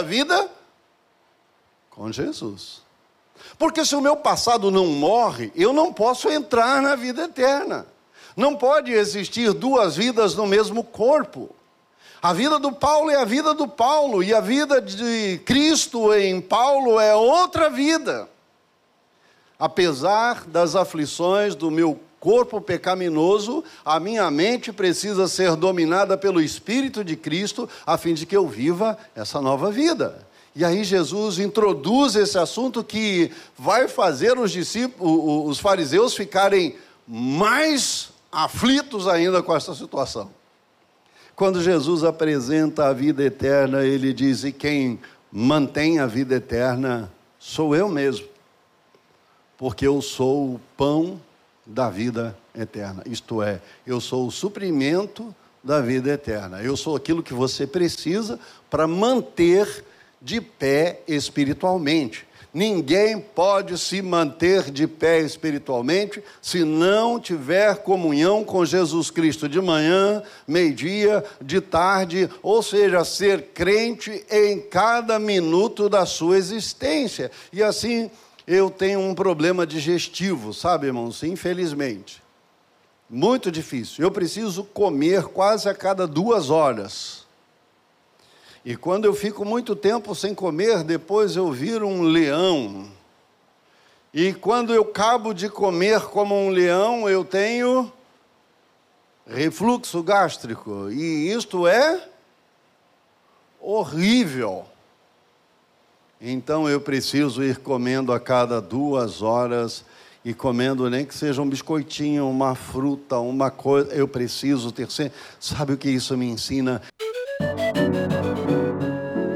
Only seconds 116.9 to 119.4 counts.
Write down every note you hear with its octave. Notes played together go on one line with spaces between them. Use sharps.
A4
B4
C#5
G1 D5
E5
F#2 D3 F#3 B3 D5
C#5
G1 C#5
B4
A4
F#2 D3 F#3 B3 B4
C#3 C#5
F#3 A3 E4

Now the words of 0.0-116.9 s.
vida com Jesus. Porque se o meu passado não morre, eu não posso entrar na vida eterna. Não pode existir duas vidas no mesmo corpo. A vida do Paulo é a vida do Paulo, e a vida de Cristo em Paulo é outra vida. Apesar das aflições do meu corpo pecaminoso, a minha mente precisa ser dominada pelo Espírito de Cristo, a fim de que eu viva essa nova vida. E aí Jesus introduz esse assunto que vai fazer os discípulos, os fariseus ficarem mais aflitos ainda com essa situação. Quando Jesus apresenta a vida eterna, ele diz: "E quem mantém a vida eterna sou eu mesmo, porque eu sou o pão da vida eterna. Isto é, eu sou o suprimento da vida eterna. Eu sou aquilo que você precisa para manter de pé espiritualmente. Ninguém pode se manter de pé espiritualmente se não tiver comunhão com Jesus Cristo de manhã, meio-dia, de tarde, ou seja, ser crente em cada minuto da sua existência. E assim eu tenho um problema digestivo, sabe, irmãos? Infelizmente. Muito difícil. Eu preciso comer quase a cada duas horas. E quando eu fico muito tempo sem comer, depois eu viro um leão. E quando eu acabo de comer como um leão, eu tenho refluxo gástrico. E isto é horrível. Então eu preciso ir comendo a cada duas horas e comendo nem que seja um biscoitinho, uma fruta, uma coisa. Eu preciso ter sempre. Sabe o que isso me ensina?